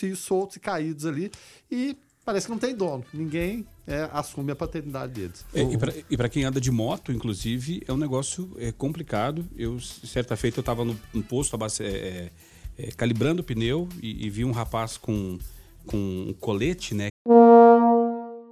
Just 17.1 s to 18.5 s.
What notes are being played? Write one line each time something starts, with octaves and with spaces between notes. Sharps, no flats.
A#3